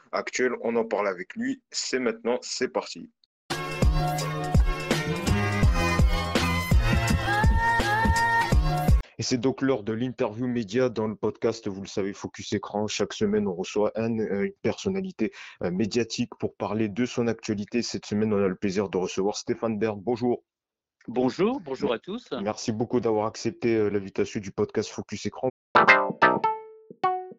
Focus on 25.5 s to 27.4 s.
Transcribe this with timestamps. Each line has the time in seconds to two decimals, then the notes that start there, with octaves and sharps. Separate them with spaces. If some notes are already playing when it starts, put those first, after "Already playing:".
25.75 A#2 E3 G3 A3
25.88 G3 D4 C5 D#5 E5
26.22 B1 D#4 D5 E5 G#5 A5
26.44 A4
27.04 F#4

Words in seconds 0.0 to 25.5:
actuelles. On en parle avec lui. C'est maintenant, c'est parti. C'est donc l'heure de l'interview média dans le podcast, vous le savez, Focus Écran. Chaque semaine, on reçoit euh, une personnalité euh, médiatique pour parler de son actualité. Cette semaine, on a le plaisir de recevoir Stéphane Bern. Bonjour. Bonjour, bonjour à tous. Merci beaucoup d'avoir accepté euh, l'invitation du podcast Focus Écran.